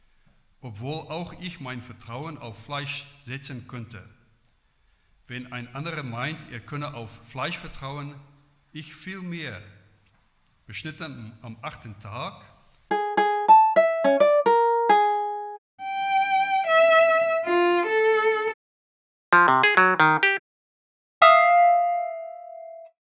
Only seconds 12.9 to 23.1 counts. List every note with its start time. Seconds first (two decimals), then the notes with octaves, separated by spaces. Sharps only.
12.91 G#4
13.17 G#4
13.48 A5
13.76 E5
14.04 C#4
14.20 D5
14.46 A#4
14.89 G#4
15.83 G5
16.67 E5
17.45 F4
17.87 A4
19.33 F3
19.48 C3
19.63 G#4
19.77 F#3
20.00 D#3
20.23 G4
21.22 E5 F5 D#6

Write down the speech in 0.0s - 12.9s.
obwohl auch ich mein Vertrauen auf Fleisch setzen könnte. Wenn ein anderer meint, er könne auf Fleisch vertrauen, ich vielmehr, beschnitten am achten Tag,